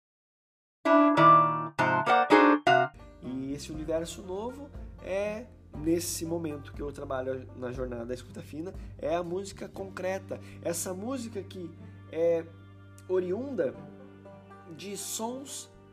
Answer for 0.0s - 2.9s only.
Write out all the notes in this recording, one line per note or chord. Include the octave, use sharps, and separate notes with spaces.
C#4 D4 E4
A#2 D#3 E4 D5
G#2 C3 F3 C5 A5
A#3 A#4 C5 D5 F#5
D4 D#4 F#4 G#4 A4 C5
C3 F#4 F5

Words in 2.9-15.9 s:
E esse universo novo é nesse momento que eu trabalho na jornada da escuta fina, é a música concreta, essa música que é oriunda de sons